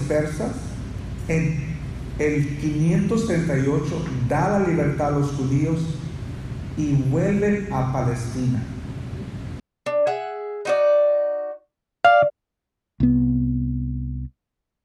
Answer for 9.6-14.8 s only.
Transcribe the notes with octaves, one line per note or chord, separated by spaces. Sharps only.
D4
G#4 E5 F#5
D#4 F#4 D5
D5 F5
C2 B3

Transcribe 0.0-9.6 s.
persas, en el 538 da la libertad a los judíos y vuelve a Palestina.